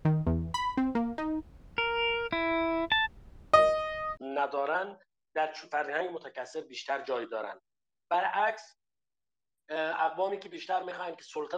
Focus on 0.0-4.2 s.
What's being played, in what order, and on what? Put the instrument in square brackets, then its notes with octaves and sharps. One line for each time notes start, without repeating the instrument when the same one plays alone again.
[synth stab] D#3
E2
B5
C4
A#3
D#4
[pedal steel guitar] A#4
E4
A5
[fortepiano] D#5